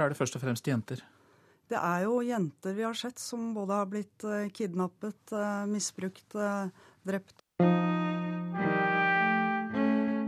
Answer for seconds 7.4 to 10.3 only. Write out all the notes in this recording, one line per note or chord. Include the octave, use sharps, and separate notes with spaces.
F3 D#4
D#3 G3 G4
A3
A3 C#4